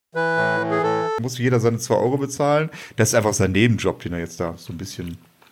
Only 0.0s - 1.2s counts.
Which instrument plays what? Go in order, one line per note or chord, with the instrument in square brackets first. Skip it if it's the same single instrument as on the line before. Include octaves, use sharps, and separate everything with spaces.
[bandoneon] E3 B4
A2
E3
G#4
A2 A4